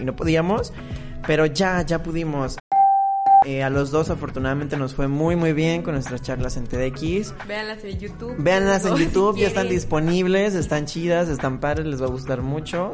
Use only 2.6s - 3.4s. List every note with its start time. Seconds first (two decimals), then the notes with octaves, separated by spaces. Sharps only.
2.72 G5
3.26 G5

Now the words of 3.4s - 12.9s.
Eh, a los dos afortunadamente nos fue muy muy bien con nuestras charlas en TEDx. Véanlas en YouTube. Véanlas en ¿no? YouTube, Si ya están disponibles, están chidas, están padres, les va a gustar mucho.